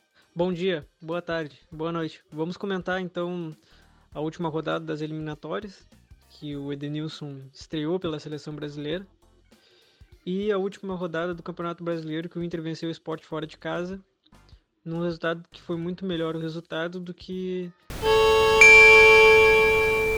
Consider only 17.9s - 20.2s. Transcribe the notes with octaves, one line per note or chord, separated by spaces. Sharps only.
A4 C#5
D7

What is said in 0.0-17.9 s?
Bom dia, boa tarde, boa noite. Vamos comentar então a última rodada das eliminatórias, que o Edenilson estreou pela seleção brasileira, e a última rodada do Campeonato Brasileiro, que o Inter venceu o esporte fora de casa, num resultado que foi muito melhor o resultado do que